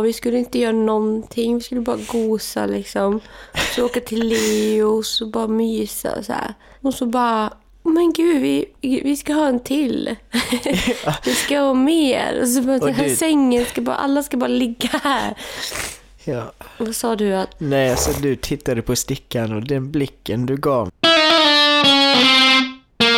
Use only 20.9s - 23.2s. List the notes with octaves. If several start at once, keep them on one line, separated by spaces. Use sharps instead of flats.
E4
D#4
E4
D#4
D4
C#4
B3
C4
A#3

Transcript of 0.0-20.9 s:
Vi skulle inte göra någonting. Vi skulle bara gosa liksom. Så åka till Leos och bara mysa och så här. Och så bara, "Oh, men gud, vi, vi ska ha en till. vi ska ha mer. Och så bara, Och den här det- sängen ska bara, alla ska bara ligga här. Ja. Vad sa du att, Nej, alltså du tittade på stickan och den blicken du gav